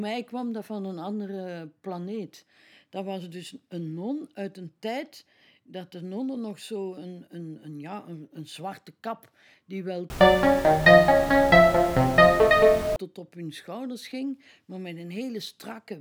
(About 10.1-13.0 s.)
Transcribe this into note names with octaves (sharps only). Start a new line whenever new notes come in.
F#3 D5
C#4
D#3
F3 D#5
C#4
C#4
F3 E5
F3
C3
F3 D#5
A3
D#5
A3